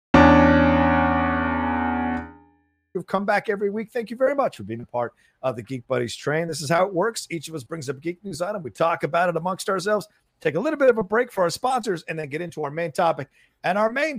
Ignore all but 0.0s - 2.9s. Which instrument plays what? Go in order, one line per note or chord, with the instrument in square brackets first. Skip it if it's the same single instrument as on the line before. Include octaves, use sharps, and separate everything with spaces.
[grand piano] E2 C#4 D4